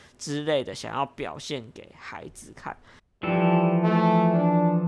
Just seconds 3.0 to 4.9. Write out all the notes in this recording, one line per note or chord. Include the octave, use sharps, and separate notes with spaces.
E3 F3 G3 A4
A3
D4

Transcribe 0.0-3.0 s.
之类的，想要表现给孩子看。